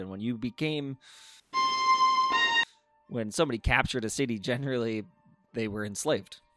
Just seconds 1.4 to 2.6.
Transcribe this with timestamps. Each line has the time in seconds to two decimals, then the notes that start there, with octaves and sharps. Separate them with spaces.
1.54 C6
2.32 A#5